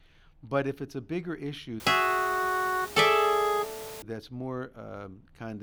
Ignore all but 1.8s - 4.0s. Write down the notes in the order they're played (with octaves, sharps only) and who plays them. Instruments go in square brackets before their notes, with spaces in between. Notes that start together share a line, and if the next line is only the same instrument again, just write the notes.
[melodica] F#4 [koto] G#4 E5
[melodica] G#4 [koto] A4 D5 E5